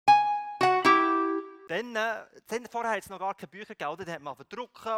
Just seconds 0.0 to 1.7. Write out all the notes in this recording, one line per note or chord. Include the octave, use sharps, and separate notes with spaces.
G#5
F#4 F#5
E4 G4